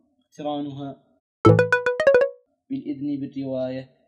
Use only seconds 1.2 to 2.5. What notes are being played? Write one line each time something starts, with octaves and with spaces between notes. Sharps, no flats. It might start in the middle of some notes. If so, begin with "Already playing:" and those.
A2 E3 A4
B4
B4
B4
D#5
C#5
B4
C#5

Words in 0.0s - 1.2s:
اقترانها